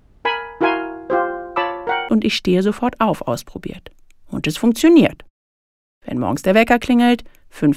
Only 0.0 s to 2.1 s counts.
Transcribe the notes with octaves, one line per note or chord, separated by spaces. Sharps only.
A#4 G#5 B5
E4 F#4 A#4 F5 G#5 C6
F4 G4 C5
F4 C#5 A5 B5 D6 E6
A#4 F#5 G5